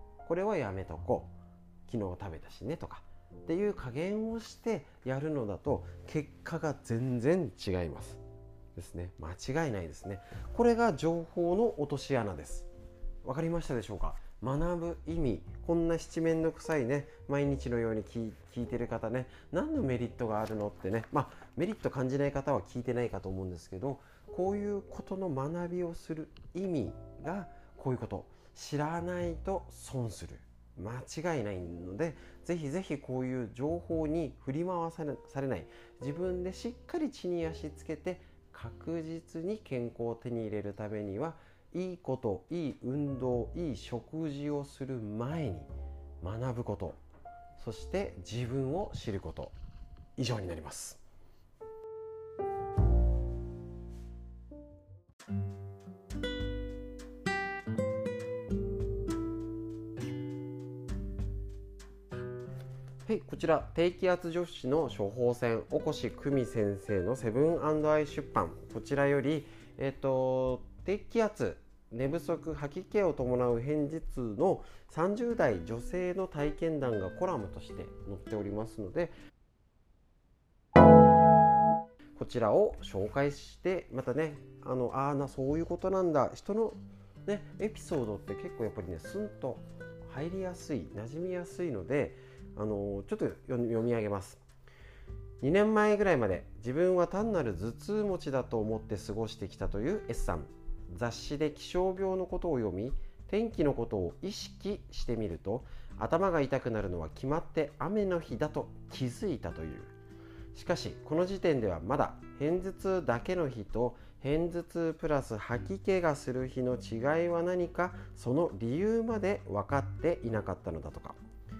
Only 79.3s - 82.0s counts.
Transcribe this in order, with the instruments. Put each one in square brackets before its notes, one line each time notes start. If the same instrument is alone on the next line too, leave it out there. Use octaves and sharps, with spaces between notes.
[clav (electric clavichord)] F2 [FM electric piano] D#3 A3 E5 [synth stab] B4 [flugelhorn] G#5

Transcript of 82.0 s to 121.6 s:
こちらを紹介してまたねあのあなそういうことなんだ。人の、ね、エピソードって結構やっぱりねスンと入りやすい馴染みやすいのであのちょっと読み上げます。2年前ぐらいまで自分は単なる頭痛持ちだと思って過ごしてきたという S さん。雑誌で気象病のことを読み天気のことを意識してみると頭が痛くなるのは決まって雨の日だと気づいたという。しかしこの時点ではまだ片頭痛だけの日と片頭痛プラス吐き気がする日の違いは何かその理由まで分かっていなかったのだとか。